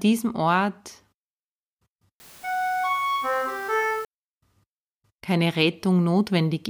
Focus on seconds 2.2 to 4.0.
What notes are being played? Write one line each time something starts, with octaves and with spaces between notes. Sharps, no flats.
F#5
C#6
C4
G4
A4